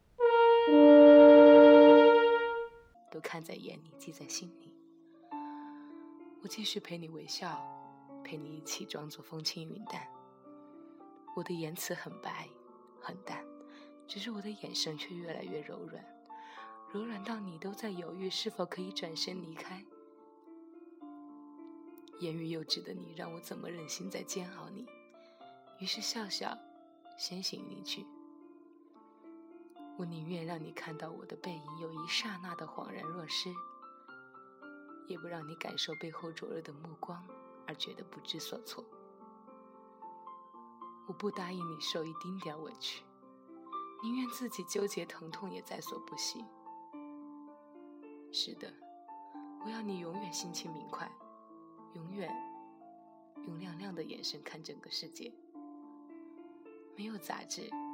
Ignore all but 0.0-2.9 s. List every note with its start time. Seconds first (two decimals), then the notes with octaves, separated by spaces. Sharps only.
0.21 A#4
0.70 D4